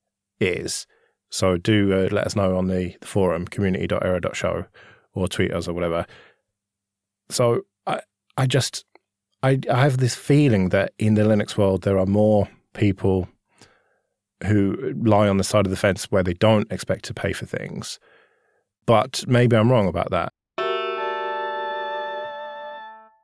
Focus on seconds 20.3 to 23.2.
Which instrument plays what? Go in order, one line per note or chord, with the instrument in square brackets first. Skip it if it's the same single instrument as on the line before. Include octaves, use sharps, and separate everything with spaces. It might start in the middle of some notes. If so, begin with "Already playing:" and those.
[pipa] A3 [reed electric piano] F#4 G4 A#4
[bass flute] D5 [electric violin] A5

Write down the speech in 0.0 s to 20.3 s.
is. So do uh, let us know on the, the forum, community.error.show, or tweet us or whatever. So I, I just I, I have this feeling that in the Linux world, there are more people who lie on the side of the fence where they don't expect to pay for things. But maybe I'm wrong about that.